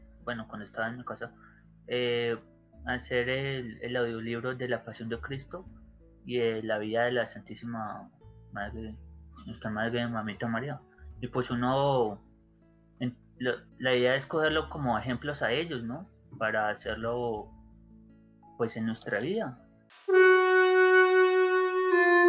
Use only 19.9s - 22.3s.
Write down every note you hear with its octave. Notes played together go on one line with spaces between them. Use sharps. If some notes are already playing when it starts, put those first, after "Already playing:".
G4
F#4
F4